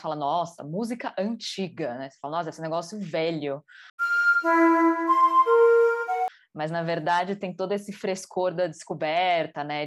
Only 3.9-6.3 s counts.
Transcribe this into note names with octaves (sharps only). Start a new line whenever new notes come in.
F6
E4
C6
A#4
F#5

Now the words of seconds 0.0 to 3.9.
fala, nossa, música antiga, né? Você fala, nossa, esse negócio velho.